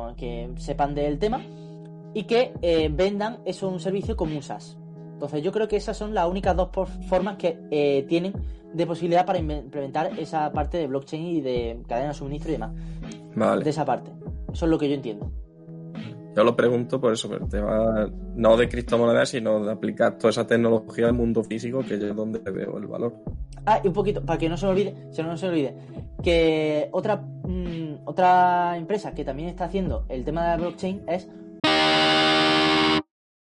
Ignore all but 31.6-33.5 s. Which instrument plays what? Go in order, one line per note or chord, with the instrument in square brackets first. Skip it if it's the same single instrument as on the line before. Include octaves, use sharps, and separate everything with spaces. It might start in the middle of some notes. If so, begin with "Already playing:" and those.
[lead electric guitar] D#4 G4